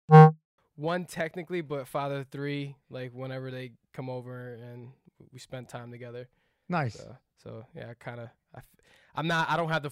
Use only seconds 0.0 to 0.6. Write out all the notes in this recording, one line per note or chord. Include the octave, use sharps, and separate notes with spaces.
D#3